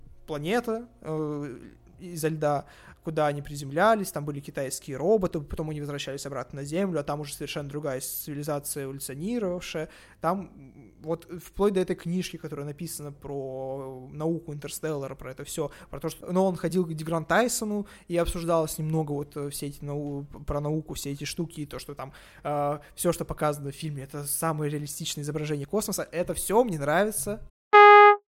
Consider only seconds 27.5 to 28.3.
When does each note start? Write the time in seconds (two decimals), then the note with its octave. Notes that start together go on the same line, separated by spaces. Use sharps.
27.74 G#4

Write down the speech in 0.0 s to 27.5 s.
планета э, изо льда, куда они приземлялись, там были китайские роботы, потом они возвращались обратно на Землю, а там уже совершенно другая цивилизация эволюционировавшая. Там вот вплоть до этой книжки, которая написана про науку Интерстеллара, про это все, про то, что... Но он ходил к Дегран Тайсону и обсуждал с ним много вот э, все эти нау... про науку, все эти штуки, и то, что там э, все, что показано в фильме, это самое реалистичное изображение космоса, это все мне нравится